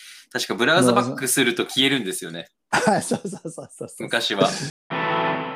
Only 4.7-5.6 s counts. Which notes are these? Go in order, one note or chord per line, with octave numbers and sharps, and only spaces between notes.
E3 F#3 C4 A4 B4